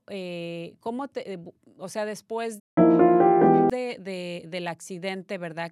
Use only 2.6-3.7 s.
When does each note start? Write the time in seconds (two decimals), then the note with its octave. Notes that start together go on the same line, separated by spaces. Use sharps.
2.77 F3 A#3 D#4 E4
2.99 F4
3.20 G4
3.41 E3 G#3 B3 G4